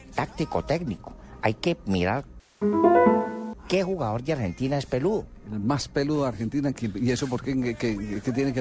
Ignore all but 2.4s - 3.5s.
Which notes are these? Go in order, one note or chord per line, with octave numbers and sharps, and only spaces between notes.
G#3
E4
F4
B4
A3